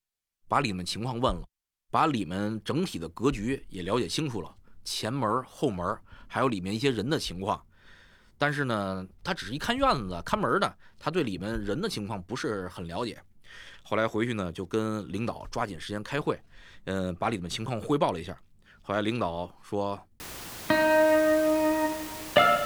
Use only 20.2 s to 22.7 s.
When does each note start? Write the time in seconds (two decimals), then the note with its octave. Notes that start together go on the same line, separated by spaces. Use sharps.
20.70 D#4
22.37 D5 F5 E6 F6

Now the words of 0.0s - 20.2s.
把里面情况问了，把里面整体的格局也了解清楚了。前门、后门，还有里面一些人的情况，但是呢，他只是一看院子、看门的，他对里面人的情况不是很了解。后来回去呢，就跟领导抓紧时间开会，嗯，把里面情况汇报了一下。后来领导说